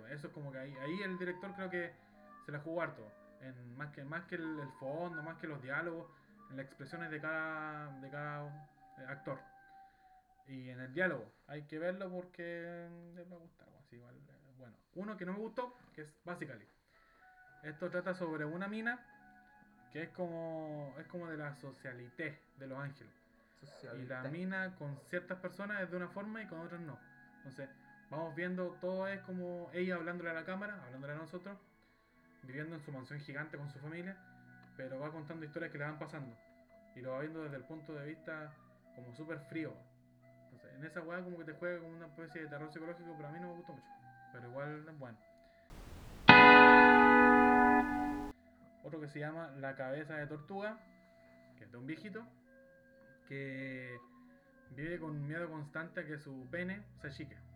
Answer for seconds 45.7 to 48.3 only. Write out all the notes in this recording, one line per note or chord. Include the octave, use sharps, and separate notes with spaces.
B3 D4 G#4 B4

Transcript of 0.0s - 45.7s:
Eso es como que ahí, ahí el director creo que se la jugó harto. En, más que, más que el, el fondo, más que los diálogos, en las expresiones de cada, de cada eh, actor. Y en el diálogo, hay que verlo porque mm, les va a gustar. igual, eh, bueno, uno que no me gustó, que es Basically. Esto trata sobre una mina que es como, es como de la socialité de Los Ángeles. Y la mina con ciertas personas es de una forma y con otras no. Entonces, vamos viendo, todo es como ella hablándole a la cámara, hablándole a nosotros, viviendo en su mansión gigante con su familia, pero va contando historias que le van pasando. Y lo va viendo desde el punto de vista como súper frío. Entonces, en esa weá como que te juega como una especie de terror psicológico, pero a mí no me gustó mucho. Pero igual es bueno.